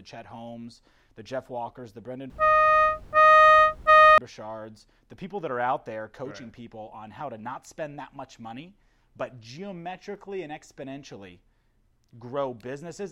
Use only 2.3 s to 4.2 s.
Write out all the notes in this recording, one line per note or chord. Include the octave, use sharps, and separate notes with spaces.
D#5
D#5
D#5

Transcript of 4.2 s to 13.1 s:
Burchards, the people that are out there coaching right. people on how to not spend that much money, but geometrically and exponentially grow businesses